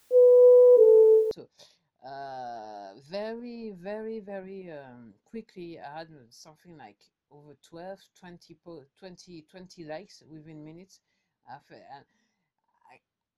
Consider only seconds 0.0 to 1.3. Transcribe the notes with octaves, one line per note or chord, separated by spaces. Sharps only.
B4
A4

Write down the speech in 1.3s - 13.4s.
So uh, very, very, very um, quickly, I had something like over 12, 20, 20, 20 likes within minutes after, and I,